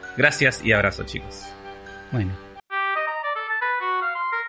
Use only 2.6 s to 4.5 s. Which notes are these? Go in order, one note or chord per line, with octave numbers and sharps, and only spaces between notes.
G4
D#5
A#5
D5
A4
A5
B4
F#4
F5
C6
A#4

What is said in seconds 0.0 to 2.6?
Gracias y abrazo, chicos. Bueno,